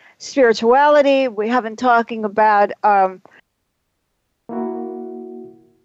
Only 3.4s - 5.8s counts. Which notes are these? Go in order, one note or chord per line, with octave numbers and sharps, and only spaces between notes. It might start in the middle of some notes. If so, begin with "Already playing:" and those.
A#3 E4 F#4